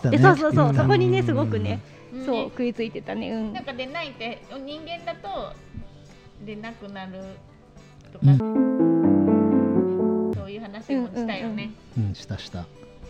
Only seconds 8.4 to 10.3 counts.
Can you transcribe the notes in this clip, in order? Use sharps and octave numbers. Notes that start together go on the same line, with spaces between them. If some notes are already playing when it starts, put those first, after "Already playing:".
Already playing: A3
C4
E3
G2
A3
C4
F#3
A3